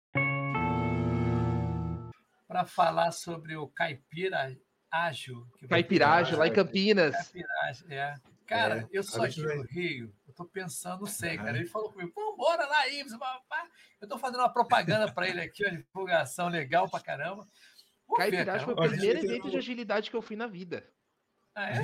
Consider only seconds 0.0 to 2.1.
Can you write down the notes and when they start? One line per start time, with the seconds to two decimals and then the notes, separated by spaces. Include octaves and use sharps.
0.15 C#3 C#5
0.55 E2 A#2 A4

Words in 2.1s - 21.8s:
para falar sobre o Caipira Ágil. Caipiragem, lá em Campinas. Caipiragem, é. Cara, é, eu sou aqui no Rio, eu tô pensando, sei, cara. Ele falou comigo, pô, bora lá, Ibsen, eu tô fazendo uma propaganda para ele aqui, uma divulgação legal pra caramba. Caipiragem foi o primeiro evento de agilidade que eu fui na vida. Ah, é?